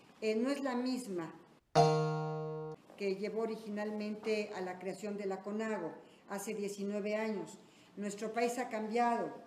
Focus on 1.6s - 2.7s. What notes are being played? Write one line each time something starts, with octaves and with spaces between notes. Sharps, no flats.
D#3 F5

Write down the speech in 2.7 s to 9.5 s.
que llevó originalmente a la creación de la CONAGO hace 19 años. Nuestro país ha cambiado